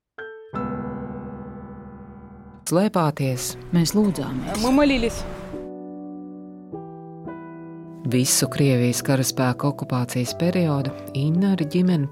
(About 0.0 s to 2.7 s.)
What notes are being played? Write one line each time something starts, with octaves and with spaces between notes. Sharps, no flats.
A4 G6
D#1 C#2 B3 E6